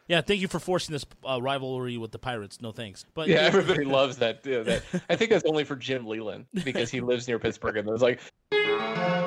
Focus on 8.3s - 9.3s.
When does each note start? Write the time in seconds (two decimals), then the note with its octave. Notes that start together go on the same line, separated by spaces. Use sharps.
8.52 G#4
8.65 A2
8.79 A3
8.95 F3
9.07 F3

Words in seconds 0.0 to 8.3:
yeah. Thank you for forcing this uh, rivalry with the Pirates. No thanks. But Yeah, everybody loves that, yeah, that. I think that's only for Jim Leyland because he lives near Pittsburgh, and it's like